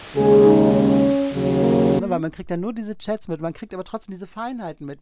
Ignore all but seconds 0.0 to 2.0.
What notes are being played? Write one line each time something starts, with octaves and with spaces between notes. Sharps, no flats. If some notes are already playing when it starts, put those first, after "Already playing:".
D#2 C#3 G#3 G#4
D#4
C#4
D#2 C#3 F#3
A#3